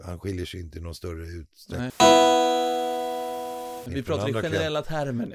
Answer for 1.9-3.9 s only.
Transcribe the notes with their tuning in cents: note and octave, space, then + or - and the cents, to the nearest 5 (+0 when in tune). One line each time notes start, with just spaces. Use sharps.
B3 +0 E4 +0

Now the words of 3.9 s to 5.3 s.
Nej, vi pratar i generella termer nu.